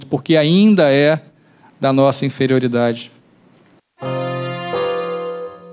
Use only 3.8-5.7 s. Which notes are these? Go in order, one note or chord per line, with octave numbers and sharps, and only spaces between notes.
C3 F3 D#4 F4
D#4 G4 B4 C#5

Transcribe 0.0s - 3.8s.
porque ainda é da nossa inferioridade